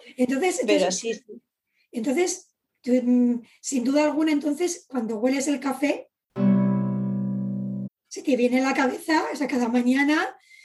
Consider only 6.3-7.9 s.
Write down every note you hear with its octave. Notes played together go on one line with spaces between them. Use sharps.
C3 G3 B3 E4 C#5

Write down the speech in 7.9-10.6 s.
se te viene a la cabeza, o sea, cada mañana